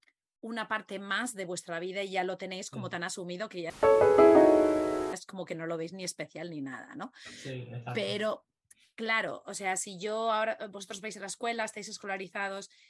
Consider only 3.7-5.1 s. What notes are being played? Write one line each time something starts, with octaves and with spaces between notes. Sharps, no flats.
A4 C#5
G#4 B4
E4 G#4
D#4 F#4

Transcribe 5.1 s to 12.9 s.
es como que no lo veis ni especial ni nada, ¿no? Sí, Pero, Claro, o sea, si yo ahora, vosotros vais a la escuela, estáis escolarizados